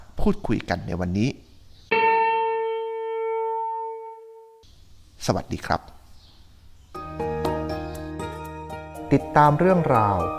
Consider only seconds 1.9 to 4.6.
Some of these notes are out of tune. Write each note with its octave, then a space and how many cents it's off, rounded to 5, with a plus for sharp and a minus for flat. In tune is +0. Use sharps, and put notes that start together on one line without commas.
A4 +40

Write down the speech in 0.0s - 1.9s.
พูดคุยกันในวันนี้